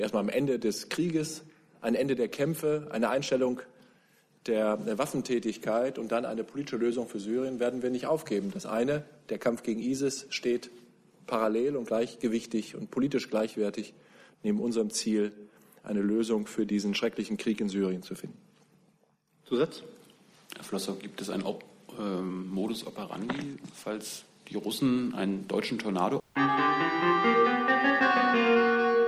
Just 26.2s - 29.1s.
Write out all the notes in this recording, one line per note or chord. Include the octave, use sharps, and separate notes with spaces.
C#3 G4
G#4
D3 G4
E3
F3
A#3
B3
C4 G4
C#4
C4 F#4
B3
A#3 F4
F#4
F#4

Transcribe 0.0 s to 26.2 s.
erstmal am Ende des Krieges, ein Ende der Kämpfe, eine Einstellung der Waffentätigkeit und dann eine politische Lösung für Syrien werden wir nicht aufgeben. Das eine, der Kampf gegen ISIS, steht parallel und gleichgewichtig und politisch gleichwertig neben unserem Ziel, eine Lösung für diesen schrecklichen Krieg in Syrien zu finden. Zusatz? Herr Flosser, gibt es einen ähm, Modus operandi, falls die Russen einen deutschen Tornado